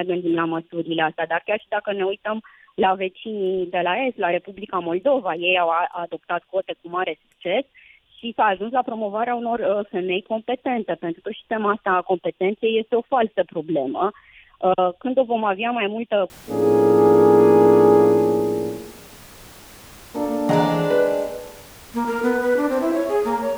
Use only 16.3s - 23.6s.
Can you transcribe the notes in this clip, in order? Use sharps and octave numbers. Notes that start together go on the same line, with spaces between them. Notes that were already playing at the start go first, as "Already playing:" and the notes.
A2 F3 A#3 C#4 D4 G#4
A#3 D4 A4
E3 G#3 C4 D4 A4 C#5 F#5 A#5
B4
A#3
A#4
B3
B4
D4
C4
E4
C#5
G#4
A#3
C#5